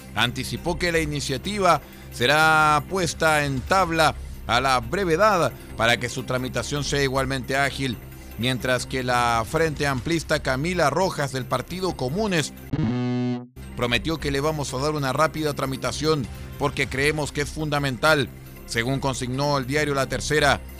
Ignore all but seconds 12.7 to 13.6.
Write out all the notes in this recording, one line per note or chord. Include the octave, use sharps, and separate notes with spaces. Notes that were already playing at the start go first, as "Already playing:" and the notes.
C#3
D#3
A2
B2